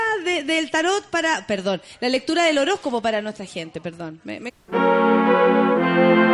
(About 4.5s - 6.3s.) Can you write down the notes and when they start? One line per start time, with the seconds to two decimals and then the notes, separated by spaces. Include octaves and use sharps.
4.71 F#3 A3 C#4 A#4
5.25 B4
5.77 F3 A3 C4 C5